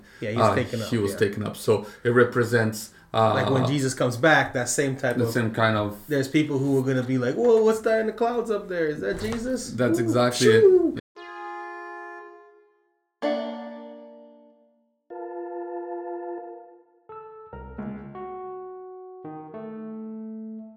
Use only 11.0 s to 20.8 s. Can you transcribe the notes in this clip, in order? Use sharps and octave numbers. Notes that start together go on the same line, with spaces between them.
F4 G#4
A#3 D4 D5 E5 F#5
F4 A#4 B4 F5 A5
A4 E6
C2 A#4
C#2 G#3
F#4
D#3
A3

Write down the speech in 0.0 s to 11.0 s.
Yeah, he was Uh, taken up, He was yeah. taken up. So it represents uh, Like when Jesus comes back, that same type the of. same kind of. There's people who are gonna be like, "Whoa, what's that in the clouds up there? Is that Jesus?" That's Ooh, exactly shoo." it.